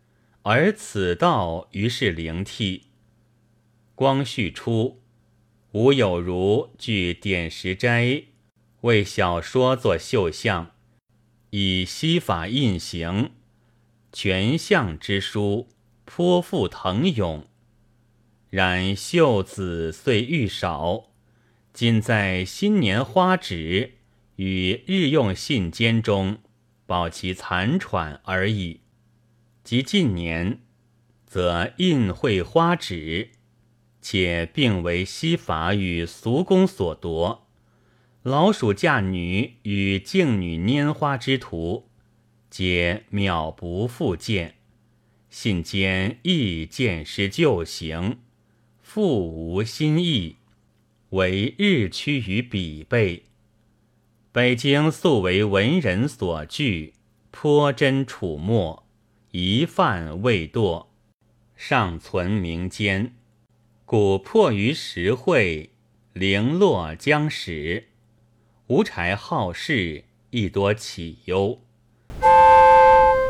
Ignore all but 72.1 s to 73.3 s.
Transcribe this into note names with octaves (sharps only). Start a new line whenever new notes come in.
C5 A5